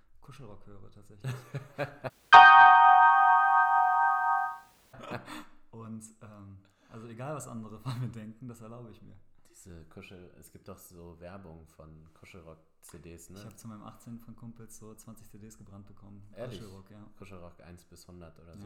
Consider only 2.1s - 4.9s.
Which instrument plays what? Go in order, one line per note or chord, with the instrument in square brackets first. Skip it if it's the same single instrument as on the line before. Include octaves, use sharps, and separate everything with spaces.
[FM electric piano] F#5 G5 A#5 C#6 D#6 G6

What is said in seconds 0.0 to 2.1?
Kuschelrock höre tatsächlich.